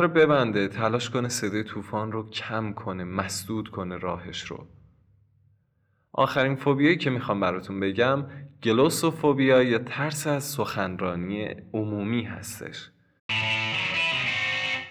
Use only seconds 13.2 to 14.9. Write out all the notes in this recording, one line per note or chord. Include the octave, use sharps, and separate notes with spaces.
A2
A2
D#3 F#3
E4 B4
C3 G#3
C4 F#4